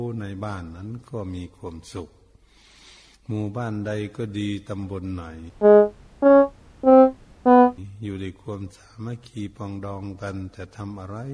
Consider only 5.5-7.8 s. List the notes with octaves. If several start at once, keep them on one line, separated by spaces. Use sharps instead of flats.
G#3
C#4
C4
B3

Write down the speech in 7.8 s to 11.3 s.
อยู่ในความสามัคคีปองดองกันจะทำอะไร